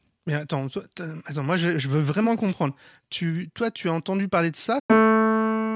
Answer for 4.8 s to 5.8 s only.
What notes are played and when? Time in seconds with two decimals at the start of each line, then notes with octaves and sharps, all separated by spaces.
4.90 A3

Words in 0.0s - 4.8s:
Mais attends, toi, attends moi, je, je veux vraiment comprendre. Tu, toi, tu as entendu parler de ça?